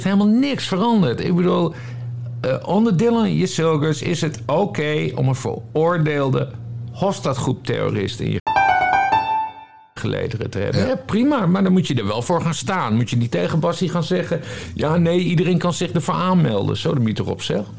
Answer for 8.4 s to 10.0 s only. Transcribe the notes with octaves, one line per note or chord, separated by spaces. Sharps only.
A5
G5
F#5
F#5
G5
A5